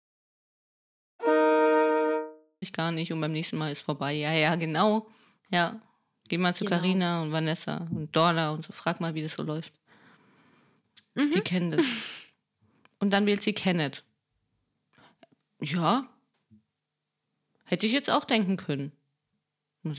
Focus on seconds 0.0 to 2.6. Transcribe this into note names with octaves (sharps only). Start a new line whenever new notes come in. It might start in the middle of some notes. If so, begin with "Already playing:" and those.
D#4 A#4